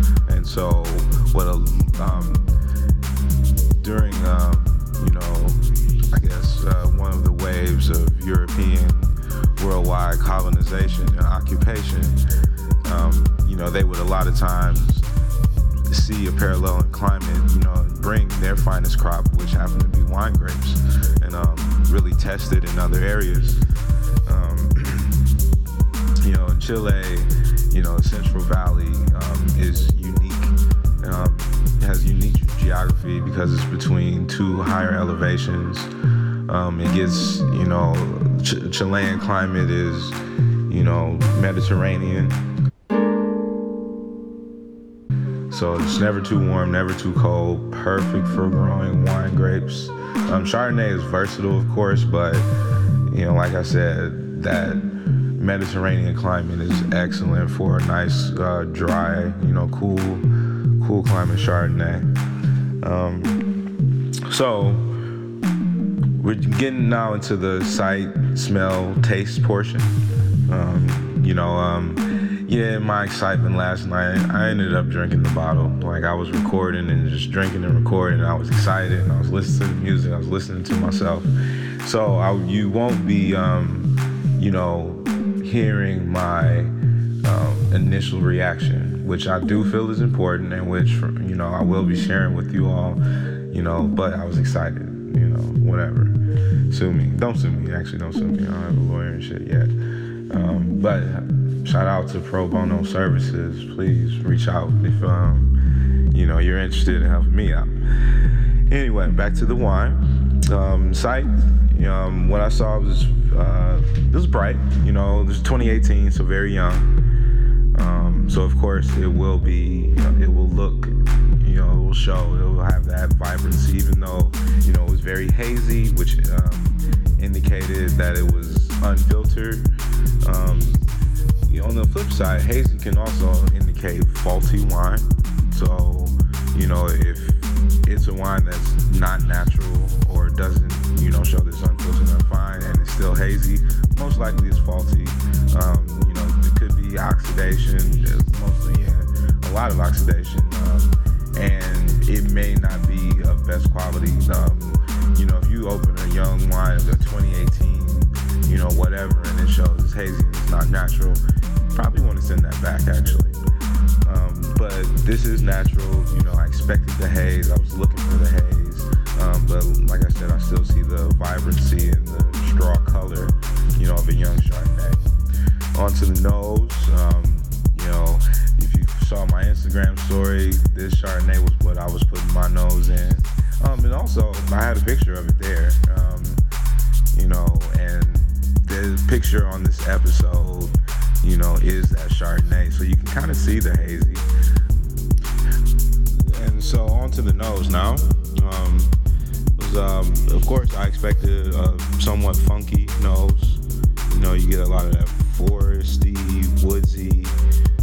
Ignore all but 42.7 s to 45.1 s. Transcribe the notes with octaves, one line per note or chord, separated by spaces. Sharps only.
G#3 A#3 D4 A4 A#4